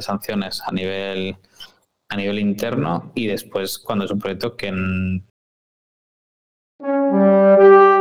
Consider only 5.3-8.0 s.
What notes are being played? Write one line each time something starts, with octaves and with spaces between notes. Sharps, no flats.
C#4
G3
G4